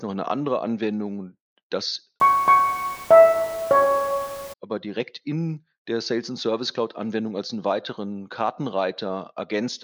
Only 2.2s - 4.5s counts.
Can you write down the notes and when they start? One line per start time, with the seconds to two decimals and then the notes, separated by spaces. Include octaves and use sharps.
2.21 C#6
2.48 C#6
3.11 E5
3.71 C#5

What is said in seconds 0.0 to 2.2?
noch eine andere Anwendung, das